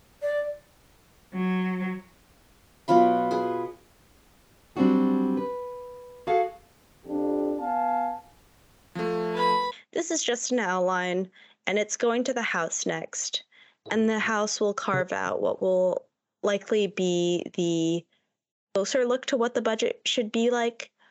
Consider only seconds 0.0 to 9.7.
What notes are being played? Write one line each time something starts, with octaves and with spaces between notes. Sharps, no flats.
D5
F#3
B2 F#3 F4 B5
G#4 B4
F#3 G3 C4 D4 F#4 G#4
B4
F#4 G#4 A4 F5 F#5
F2 D4 G4
B3 F5 G#5 A5
F3 A3
B4 B5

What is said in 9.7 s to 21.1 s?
this is just an outline and it's going to the House next and the House will carve out what will likely be the closer look to what the budget should be like.